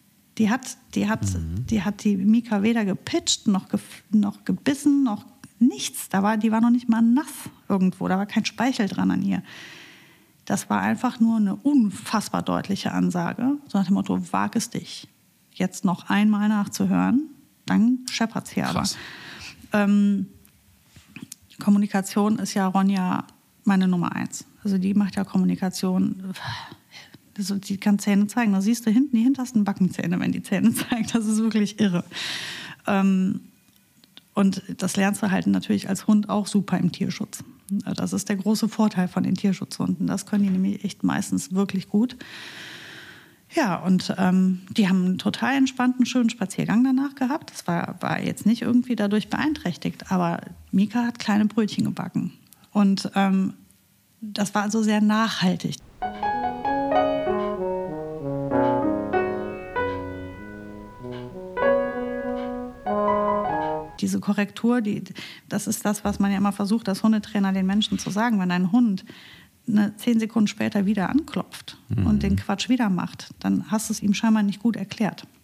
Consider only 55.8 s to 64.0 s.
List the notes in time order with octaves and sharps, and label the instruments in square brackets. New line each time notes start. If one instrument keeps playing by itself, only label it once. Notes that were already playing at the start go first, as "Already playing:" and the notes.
[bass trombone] G#3 [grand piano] F#5
[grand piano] G#5
[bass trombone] B3
[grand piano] F#5
[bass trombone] C#4 [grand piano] G#5
[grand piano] D#5
F#5
[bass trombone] G#3 [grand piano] F#4
[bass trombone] F#3
D#3
C#3
[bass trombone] B2 [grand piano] C#4
[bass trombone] G#2 [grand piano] D#4
[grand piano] F#4
[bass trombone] F#2 [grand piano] B4
[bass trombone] G#2
B2
F#3
[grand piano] B4
[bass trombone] B3 [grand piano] C#5
[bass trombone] B3
B3
[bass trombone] G#3 [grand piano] F#5
[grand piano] B5
B5
F#5
[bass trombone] D#3 [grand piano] G#5